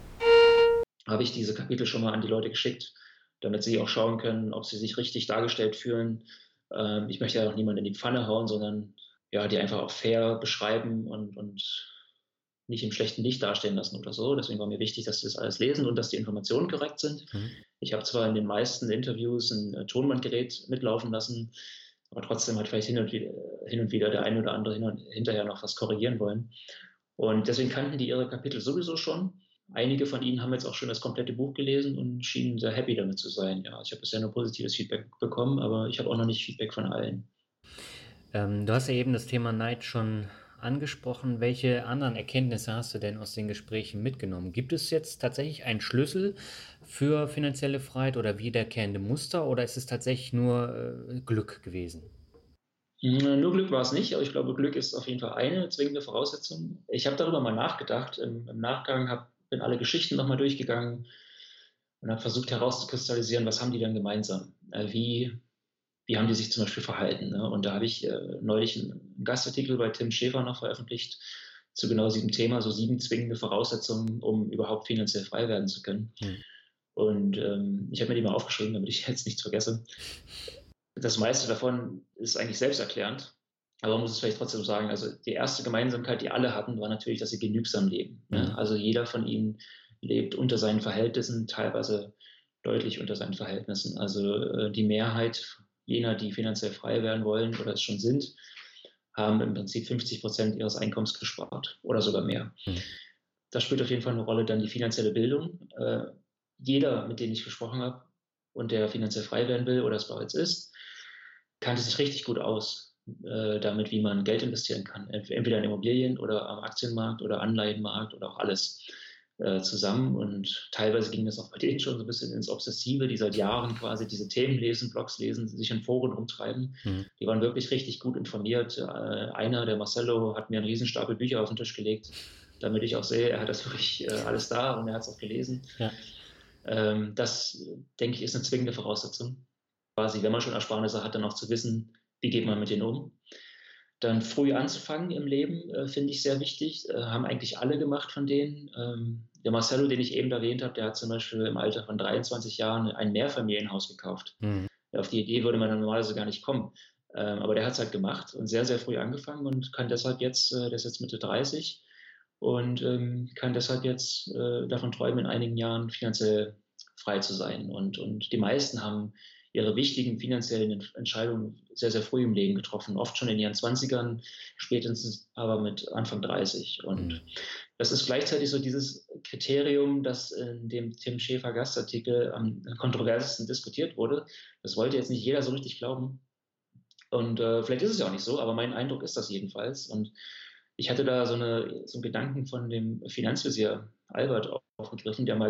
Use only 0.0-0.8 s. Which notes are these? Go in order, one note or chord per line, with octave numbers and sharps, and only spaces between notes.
A#4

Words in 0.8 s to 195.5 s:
habe ich diese Kapitel schon mal an die Leute geschickt damit sie auch schauen können, ob sie sich richtig dargestellt fühlen. Ähm, ich möchte ja auch niemanden in die Pfanne hauen, sondern ja, die einfach auch fair beschreiben und, und nicht im schlechten Licht dastehen lassen oder so. Deswegen war mir wichtig, dass sie das alles lesen und dass die Informationen korrekt sind. Mhm. Ich habe zwar in den meisten Interviews ein äh, Tonbandgerät mitlaufen lassen, aber trotzdem hat vielleicht hin und wieder, hin und wieder der eine oder andere hin hinterher noch was korrigieren wollen. Und deswegen kannten die ihre Kapitel sowieso schon. Einige von ihnen haben jetzt auch schon das komplette Buch gelesen und schienen sehr happy damit zu sein. Ja, ich habe bisher nur positives Feedback bekommen, aber ich habe auch noch nicht Feedback von allen. Ähm, du hast ja eben das Thema Neid schon angesprochen. Welche anderen Erkenntnisse hast du denn aus den Gesprächen mitgenommen? Gibt es jetzt tatsächlich einen Schlüssel für finanzielle Freiheit oder wiederkehrende Muster oder ist es tatsächlich nur äh, Glück gewesen? Nur Glück war es nicht, aber ich glaube, Glück ist auf jeden Fall eine zwingende Voraussetzung. Ich habe darüber mal nachgedacht. Im, im Nachgang habe bin alle Geschichten nochmal durchgegangen und habe versucht herauszukristallisieren, was haben die denn gemeinsam? Äh, wie, wie haben die sich zum Beispiel verhalten? Ne? Und da habe ich äh, neulich einen Gastartikel bei Tim Schäfer noch veröffentlicht zu genau diesem Thema, so sieben zwingende Voraussetzungen, um überhaupt finanziell frei werden zu können. Mhm. Und ähm, ich habe mir die mal aufgeschrieben, damit ich jetzt nichts vergesse. Das meiste davon ist eigentlich selbsterklärend. Aber man muss es vielleicht trotzdem sagen, also die erste Gemeinsamkeit, die alle hatten, war natürlich, dass sie genügsam leben. Ne? Mhm. Also jeder von ihnen lebt unter seinen Verhältnissen, teilweise deutlich unter seinen Verhältnissen. Also äh, die Mehrheit jener, die finanziell frei werden wollen oder es schon sind, haben im Prinzip 50 Prozent ihres Einkommens gespart oder sogar mehr. Mhm. Das spielt auf jeden Fall eine Rolle, dann die finanzielle Bildung. Äh, jeder, mit dem ich gesprochen habe und der finanziell frei werden will oder es bereits ist, kannte sich richtig gut aus äh, damit, wie man Geld investieren kann. Entweder in Immobilien oder am Aktienmarkt oder Anleihenmarkt oder auch alles äh, zusammen. Und teilweise ging das auch bei denen schon so ein bisschen ins Obsessive, die seit Jahren quasi diese Themen lesen, Blogs lesen, sich in Foren umtreiben. Mhm. Die waren wirklich richtig gut informiert. Äh, einer, der Marcello, hat mir einen Riesenstapel Bücher auf den Tisch gelegt, damit ich auch sehe, er hat das wirklich alles da und er hat es auch gelesen. Ja. Ähm, das, denke ich, ist eine zwingende Voraussetzung. Quasi, wenn man schon Ersparnisse hat, dann auch zu wissen, wie geht man mit denen um? Dann früh anzufangen im Leben, äh, finde ich sehr wichtig. Äh, haben eigentlich alle gemacht von denen. Ähm, der Marcello, den ich eben erwähnt habe, der hat zum Beispiel im Alter von 23 Jahren ein Mehrfamilienhaus gekauft. Mhm. Auf die Idee würde man normalerweise gar nicht kommen. Ähm, aber der hat es halt gemacht und sehr, sehr früh angefangen und kann deshalb jetzt, äh, der ist jetzt Mitte 30 und ähm, kann deshalb jetzt äh, davon träumen, in einigen Jahren finanziell frei zu sein. Und, und die meisten haben ihre wichtigen finanziellen Entscheidungen sehr, sehr früh im Leben getroffen, oft schon in ihren Zwanzigern, spätestens aber mit Anfang 30. Und mhm. das ist gleichzeitig so dieses Kriterium, das in dem Tim Schäfer Gastartikel am kontroversesten diskutiert wurde. Das wollte jetzt nicht jeder so richtig glauben. Und äh, vielleicht ist es ja auch nicht so, aber mein Eindruck ist das jedenfalls. Und ich hatte da so, eine, so einen Gedanken von dem Finanzvisier Albert aufgegriffen, der mal